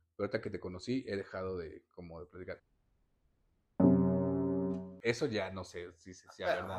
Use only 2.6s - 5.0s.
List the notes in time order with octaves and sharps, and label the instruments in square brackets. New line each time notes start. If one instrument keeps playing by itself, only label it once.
[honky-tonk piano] F#2 C3